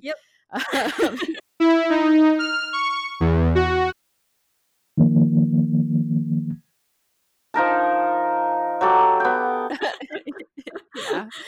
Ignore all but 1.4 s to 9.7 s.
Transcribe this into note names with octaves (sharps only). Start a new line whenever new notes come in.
E4
D#4
F6
C#6
E2
F#4
D#3 F3 A#3
F3 D#4 A#4 A5
F#3 G4 A4 D6
B3 G5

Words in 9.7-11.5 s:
yeah.